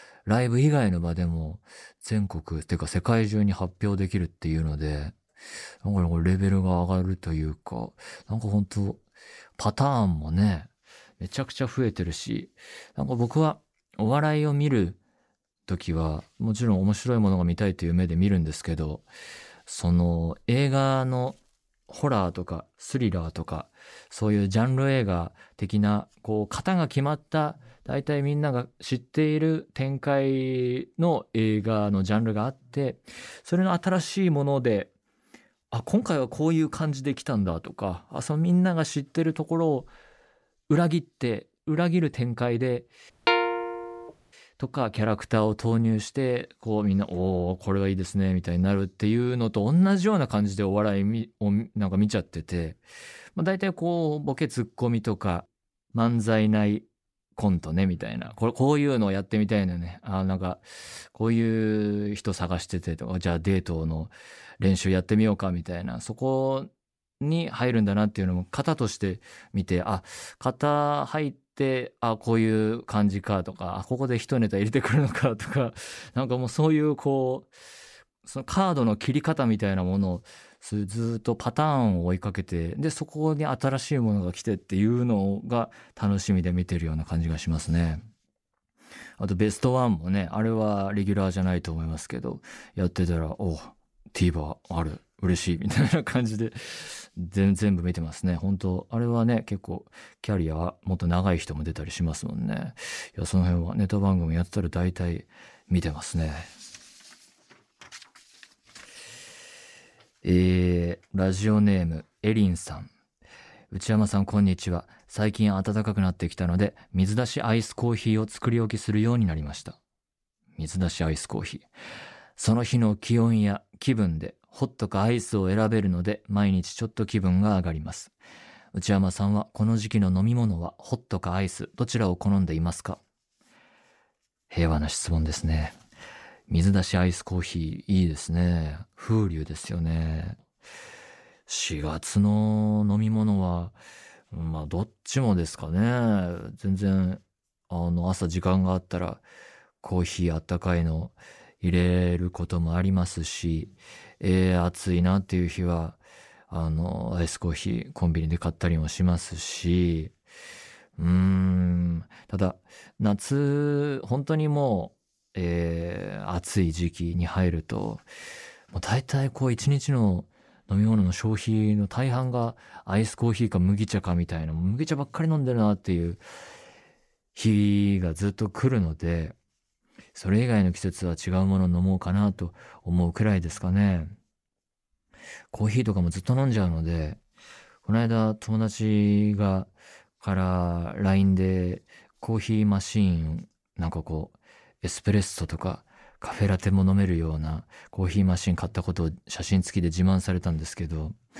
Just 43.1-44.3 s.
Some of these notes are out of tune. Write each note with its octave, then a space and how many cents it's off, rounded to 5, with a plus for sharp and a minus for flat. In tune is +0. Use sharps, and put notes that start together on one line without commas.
F4 +5 A#4 -5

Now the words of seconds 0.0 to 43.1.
ライブ以外の場でも全国、てか世界中に発表できるっていうので、なんかレベルが上がるというか、なんか本当パターンもね、めちゃくちゃ増えてるし、なんか僕はお笑いを見るときは、もちろん面白いものが見たいという目で見るんですけど、その映画のホラーとかスリラーとか、そういうジャンル映画的な、こう、型が決まった、大体みんなが知っている展開の映画のジャンルがあって、それの新しいものであ、今回はこういう感じで来たんだとか、あ、そのみんなが知ってるところを裏切って、裏切る展開で、